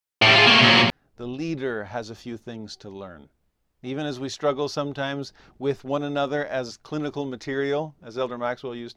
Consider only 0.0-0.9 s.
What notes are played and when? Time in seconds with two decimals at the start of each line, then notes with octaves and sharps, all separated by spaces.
0.22 A2 G3
0.35 F4 G#4
0.46 A3 A#3
0.61 A#2 F#3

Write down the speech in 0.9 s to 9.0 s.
The leader has a few things to learn. Even as we struggle sometimes with one another as clinical material, as Elder Maxwell used